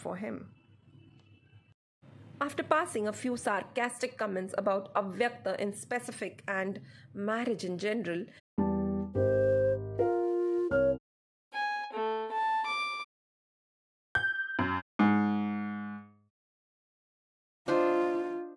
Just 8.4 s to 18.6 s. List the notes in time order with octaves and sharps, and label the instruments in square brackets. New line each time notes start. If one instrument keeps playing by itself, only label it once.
[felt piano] E2 G3 A5
[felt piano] G#1 G4 [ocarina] C5
[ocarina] F4 [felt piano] A#4 F5
[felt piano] C2 F6 [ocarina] C#5
[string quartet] G#5
A3
A5
D6
[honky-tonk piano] G6
F#2
[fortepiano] G#2
[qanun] D4 C5 D#5 [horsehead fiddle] F4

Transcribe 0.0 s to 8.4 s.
for him. After passing a few sarcastic comments about Avyakta in specific and marriage in general,